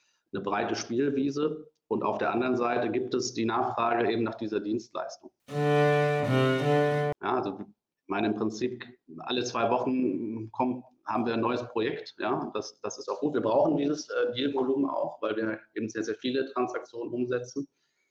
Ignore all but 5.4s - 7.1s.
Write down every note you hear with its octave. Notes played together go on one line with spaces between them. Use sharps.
D3
C3
D3